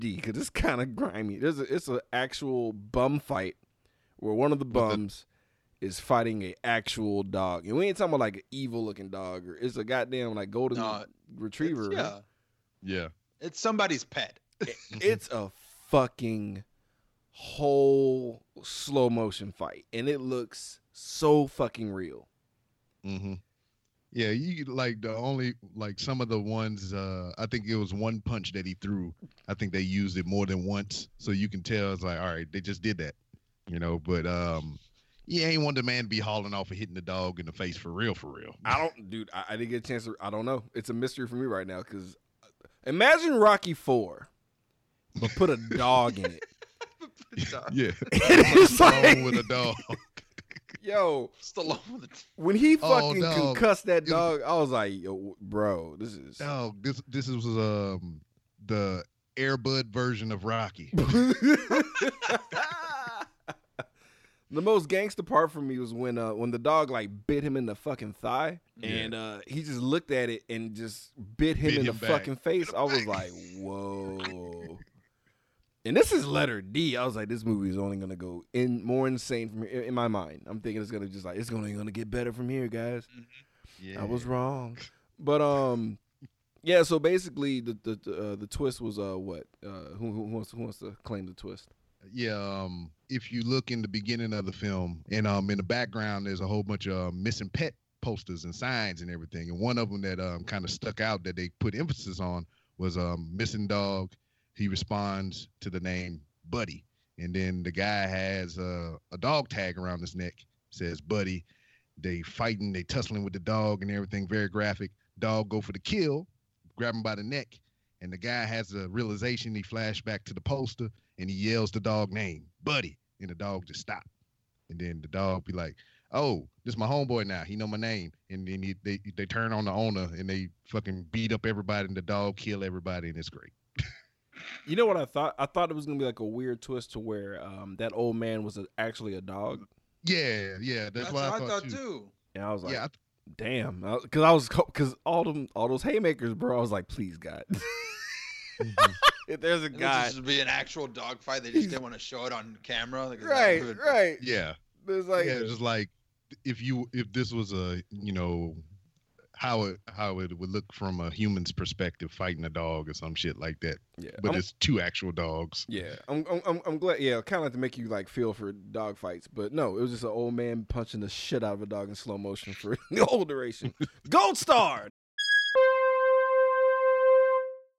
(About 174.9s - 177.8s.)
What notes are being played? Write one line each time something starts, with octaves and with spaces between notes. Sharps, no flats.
G#6
C5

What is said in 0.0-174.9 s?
D because it's kind of grimy. There's a, it's an actual bum fight where one of the bums is fighting a actual dog, and we ain't talking about like an evil looking dog or it's a goddamn like golden No, retriever. It's- yeah, yeah. it's somebody's pet. it's a fucking whole slow motion fight, and it looks so fucking real. hmm Yeah, you like the only like some of the ones. uh I think it was one punch that he threw. I think they used it more than once, so you can tell it's like, all right, they just did that, you know. But um, you ain't want the man to be hauling off and hitting the dog in the face for real, for real. I don't, dude. I, I didn't get a chance to. I don't know. It's a mystery for me right now because imagine Rocky Four, but put a dog in it. Yeah, it's wrong like, with a dog. Yo, Stallone with the when he Oh, fucking no. concussed that It- dog, I was like, yo, bro, this is. Dog, this this was um the Airbud version of Rocky. the most gangster part for me was when uh when the dog like bit him in the fucking thigh and uh he just looked at it and just bit him Bit in him the back. fucking face. I was like, whoa. And this is letter D. I was like, this movie is only gonna go in more insane from here in my mind. I'm thinking it's gonna just like it's only gonna get better from here, guys. Yeah, I was wrong, but um, yeah. So basically, the the the, uh, the twist was uh what uh who, who wants who wants to claim the twist? Yeah, um, if you look in the beginning of the film, and um, in the background, there's a whole bunch of uh, missing pet posters and signs and everything. And one of them that um, kind of stuck out that they put emphasis on was um, missing dog. He responds to the name Buddy, and then the guy has uh, a dog tag around his neck, says Buddy. They fighting, they tussling with the dog and everything. Very graphic. Dog go for the kill, grab him by the neck, and the guy has a realization. He flash back to the poster and he yells the dog name, Buddy, and the dog just stop. And then the dog be like, "Oh, this my homeboy now. He know my name." And then he, they they turn on the owner and they fucking beat up everybody, and the dog kill everybody, and it's great. You know what I thought? I thought it was gonna be like a weird twist to where um that old man was a, actually a dog, Yeah, yeah, that's, That's what I what thought, too. too. and I was like, Yeah, I, damn, because I was because all them all those haymakers, bro. I was like, please God, mhm. if there's a It guy, would just be an actual dog fight. They just didn't want to show it on camera. Like, right, right, yeah, there's like, yeah. Just like if you if this was a you know how it how it would look from a human's perspective fighting a dog or some shit like that. yeah, But I'm- it's two actual dogs. Yeah, I'm, I'm, I'm, glad. Yeah, kind of like to make you like feel for dog fights, but no, it was just an old man punching the shit out of a dog in slow motion for the whole duration. Gold star.